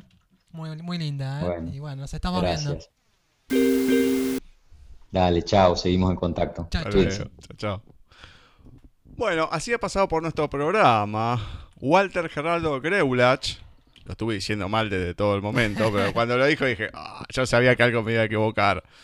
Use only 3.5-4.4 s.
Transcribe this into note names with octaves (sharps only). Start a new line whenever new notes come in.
C4 G4 A#4
C4 G4 A#4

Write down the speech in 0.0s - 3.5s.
¿eh? Muy, muy linda. ¿eh? Bueno, y bueno, nos estamos viendo.